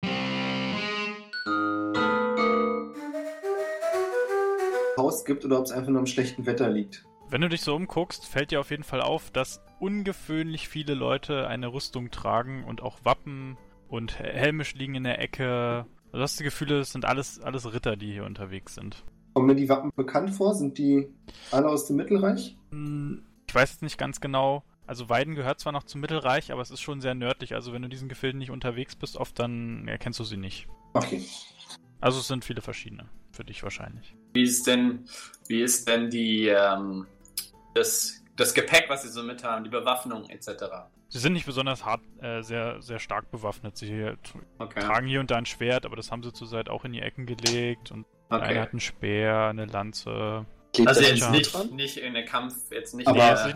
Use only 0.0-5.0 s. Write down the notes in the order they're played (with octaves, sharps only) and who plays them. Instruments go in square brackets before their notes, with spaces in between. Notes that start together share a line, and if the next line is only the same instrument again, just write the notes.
[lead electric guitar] G3 C4
G#3
[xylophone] F#6
[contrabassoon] G#2 [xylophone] D#6 F6
[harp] A3 B3 B4 [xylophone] C#6 D#6 F6
[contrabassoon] D2 [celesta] A#4 D6 C#7 [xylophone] E5 F5 D#6
[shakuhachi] D4
D#5
D#5
G4
D#5
E5
F#4
B4
G4
F#4
B4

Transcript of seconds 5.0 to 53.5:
Haus gibt oder ob es einfach nur am schlechten Wetter liegt. Wenn du dich so umguckst, fällt dir auf jeden Fall auf, dass ungewöhnlich viele Leute eine Rüstung tragen und auch Wappen und Helme liegen in der Ecke. Du hast das Gefühl, es sind alles, alles Ritter, die hier unterwegs sind. Kommen mir die Wappen bekannt vor? Sind die alle aus dem Mittelreich? Hm, Ich weiß jetzt nicht ganz genau. Also Weiden gehört zwar noch zum Mittelreich, aber es ist schon sehr nördlich. Also wenn du diesen Gefilden nicht unterwegs bist, oft dann erkennst du sie nicht. Okay. Also es sind viele verschiedene. Für dich wahrscheinlich. Wie ist denn, wie ist denn die, ähm, das, das Gepäck, was sie so mit haben, die Bewaffnung etc.? Sie sind nicht besonders hart, äh, sehr, sehr stark bewaffnet. Sie Okay. tragen hier und da ein Schwert, aber das haben sie zurzeit auch in die Ecken gelegt. Und einer okay. hat einen Speer, eine Lanze. Klebt Also jetzt nicht, nicht in der Kampf, jetzt nicht, Aber- Nee, der, es sieht